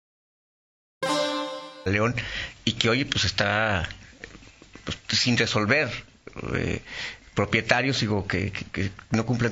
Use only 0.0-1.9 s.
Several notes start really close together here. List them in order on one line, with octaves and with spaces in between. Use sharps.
C5 C4 D4